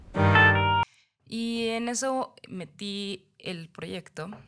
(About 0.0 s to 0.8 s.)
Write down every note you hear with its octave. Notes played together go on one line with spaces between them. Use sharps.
G2 D#3 G3
A4
A#4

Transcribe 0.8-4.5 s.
Y en eso metí el proyecto